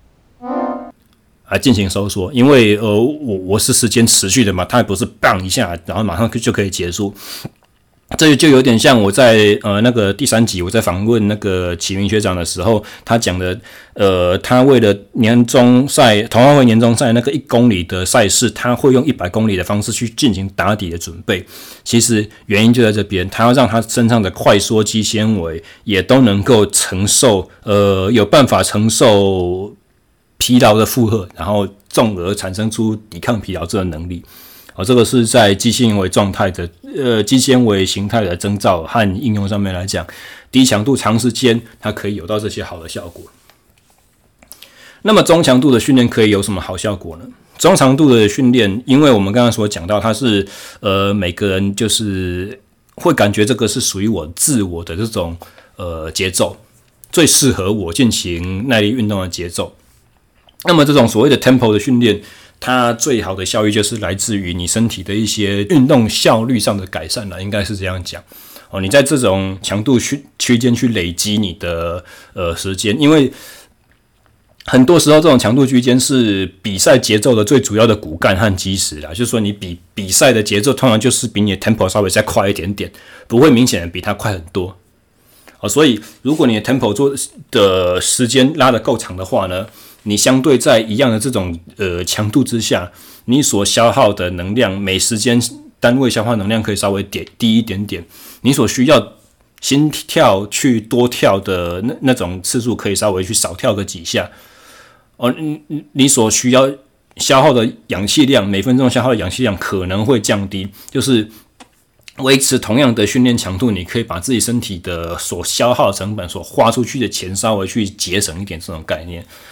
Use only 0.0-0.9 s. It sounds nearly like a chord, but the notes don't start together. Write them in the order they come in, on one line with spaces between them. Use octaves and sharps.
B3 C4 D4 F4 D#4